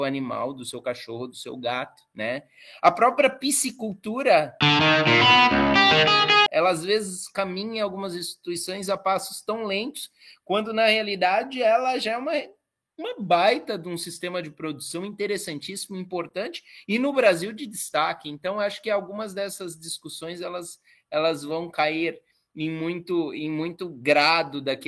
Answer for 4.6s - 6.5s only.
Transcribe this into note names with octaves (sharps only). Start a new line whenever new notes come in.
D3
D#3
A#2
B3
C#2
G4
D#3
G#4
G#4